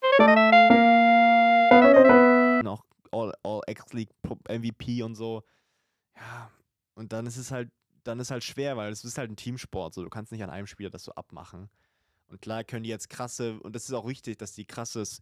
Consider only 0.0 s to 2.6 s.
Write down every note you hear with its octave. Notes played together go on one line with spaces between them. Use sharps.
C5
C#5
A3 A4 D5
D#5
E5
F5
A#3 A#4 F5
B3 B4 F5
C#4 C#5 E5
C4 C5 D#5
B3 B4 E5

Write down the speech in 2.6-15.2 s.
noch All-X-League Pro- MVP und so. Ja, und dann ist es halt, dann ist halt schwer, weil es ist halt ein Teamsport. So, du kannst nicht an einem Spieler das so abmachen. Und klar können die jetzt krasse, und das ist auch wichtig, dass die krasse